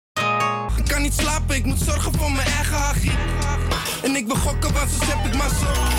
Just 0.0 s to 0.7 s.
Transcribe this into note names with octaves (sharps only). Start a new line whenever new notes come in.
A#2 G#3 D#5
C#5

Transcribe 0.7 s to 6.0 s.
Ik kan niet slapen, ik moet zorgen voor mijn eigen hachie. En ik wil gokken, want soms heb ik massa.